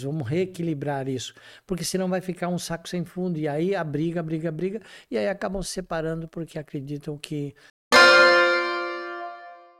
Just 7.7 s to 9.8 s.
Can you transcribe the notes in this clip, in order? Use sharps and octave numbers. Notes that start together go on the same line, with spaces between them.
F4 C5 D5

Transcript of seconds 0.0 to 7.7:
Vamos reequilibrar isso, porque senão vai ficar um saco sem fundo. E aí a briga, briga, briga, e aí acabam se separando porque acreditam que